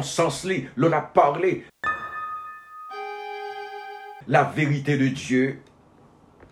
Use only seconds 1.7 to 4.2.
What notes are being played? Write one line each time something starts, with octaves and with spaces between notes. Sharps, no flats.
D#6 A6
G#4 G5